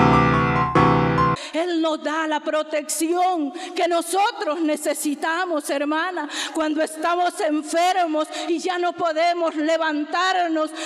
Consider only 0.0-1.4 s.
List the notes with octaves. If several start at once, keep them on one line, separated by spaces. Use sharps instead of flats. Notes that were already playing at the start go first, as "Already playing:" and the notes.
Already playing: D2 C3 E3
D6
C#6
C6
D2 C3 E3 C#6
C6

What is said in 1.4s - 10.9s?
Él nos da la protección que nosotros necesitamos, hermana, cuando estamos enfermos y ya no podemos levantarnos,